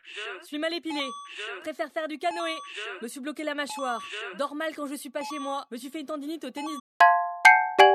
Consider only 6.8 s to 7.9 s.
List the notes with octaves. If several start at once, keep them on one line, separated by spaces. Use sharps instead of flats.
F5 A5 C6 G#6
F#5 G#5 A5 G6 C7 C#7
G4 D5 F#5 G#5 G#6 F#7